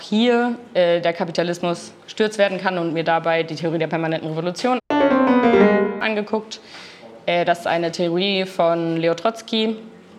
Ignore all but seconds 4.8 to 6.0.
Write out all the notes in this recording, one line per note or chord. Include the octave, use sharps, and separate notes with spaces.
D4
C#4
C4
B3
A#3
G3
G#3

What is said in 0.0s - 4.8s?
hier äh, der Kapitalismus gestürzt werden kann und mir dabei die Theorie der permanenten Revolution